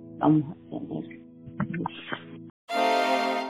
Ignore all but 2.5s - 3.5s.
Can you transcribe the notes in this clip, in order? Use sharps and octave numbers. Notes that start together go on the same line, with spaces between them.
A3 C4 D#4 G4 F5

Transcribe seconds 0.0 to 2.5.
vamos a tener